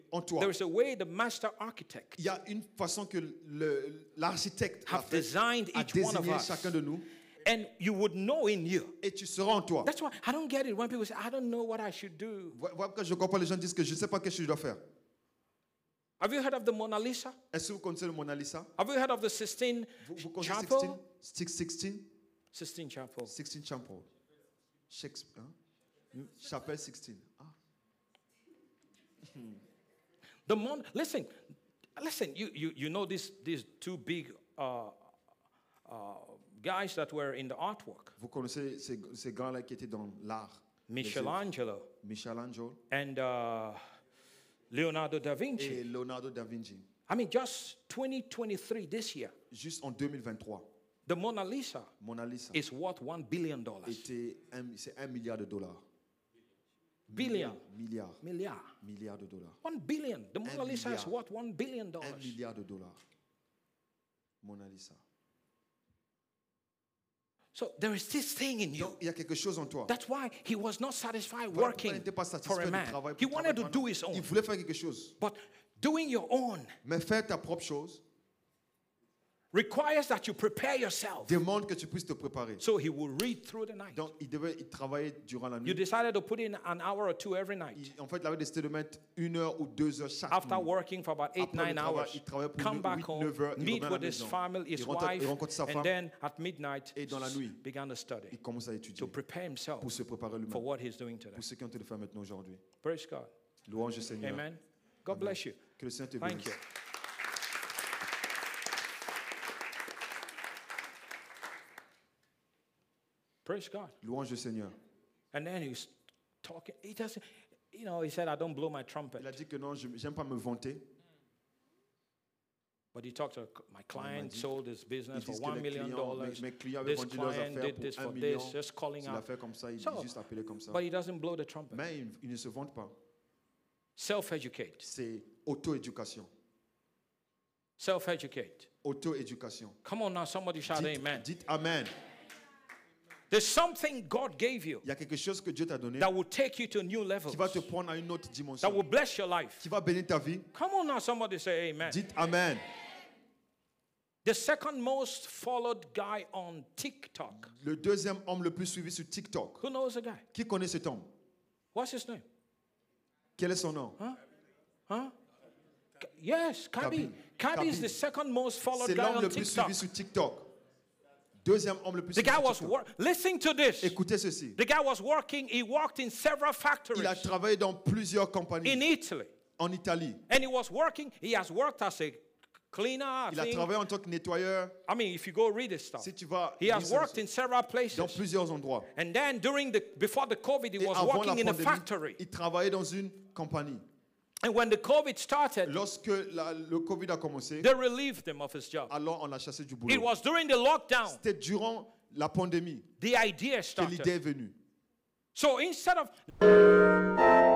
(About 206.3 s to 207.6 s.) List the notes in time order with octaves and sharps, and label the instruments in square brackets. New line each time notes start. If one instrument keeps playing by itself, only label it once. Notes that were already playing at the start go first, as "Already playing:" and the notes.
[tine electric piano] F#3 [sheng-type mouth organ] D#4 A#4 [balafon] G#4 B4 [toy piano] D#5 C6
[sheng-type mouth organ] C4 A5 A#5 [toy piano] F4 A4 [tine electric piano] D#5 E5